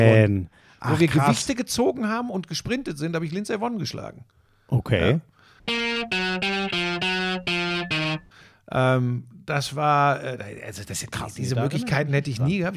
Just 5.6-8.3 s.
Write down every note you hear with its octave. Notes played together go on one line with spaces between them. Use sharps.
A#3
F#3
G3
F3
F#3
F3
D#3